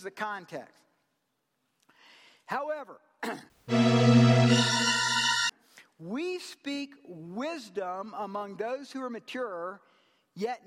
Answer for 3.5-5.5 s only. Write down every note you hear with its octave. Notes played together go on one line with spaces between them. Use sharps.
B2 A#3 B3 E5
A#5 B5 F6 F#6 A6 A#6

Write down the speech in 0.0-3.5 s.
the context. However,